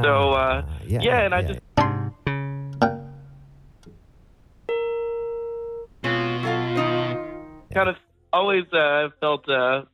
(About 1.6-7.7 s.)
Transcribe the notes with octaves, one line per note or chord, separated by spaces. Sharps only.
G#2 C3 D4 C6
C#3
A#2 G5
A#4
B2 G#3 C4 F4 C#5
F#3 F4 A4 F5
D#3 D#4 C5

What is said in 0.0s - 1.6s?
so uh, yeah, yeah, and I yeah, just